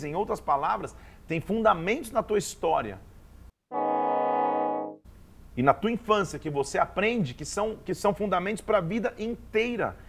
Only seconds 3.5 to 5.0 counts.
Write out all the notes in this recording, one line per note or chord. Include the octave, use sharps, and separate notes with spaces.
G#2 D#3 B3 C#4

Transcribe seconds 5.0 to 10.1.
e na tua infância que você aprende que são, que são fundamentos para a vida inteira.